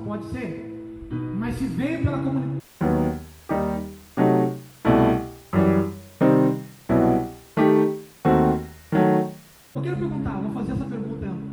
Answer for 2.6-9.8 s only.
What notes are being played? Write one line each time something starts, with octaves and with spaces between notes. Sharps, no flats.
D#2 D#3 F#3 B3
D#2 D#3 G3 D#4 G4
C3 F#3 A3 D#4
C2 B2 A3 E4
F#2 E3 G3
C3 D#3 G3 C4 D#4
C2 B2 F#3 B3 E4
D#3 A3 D#4 G4
D#2 D#3 A3 C4 F#4
D#3 F#3 A3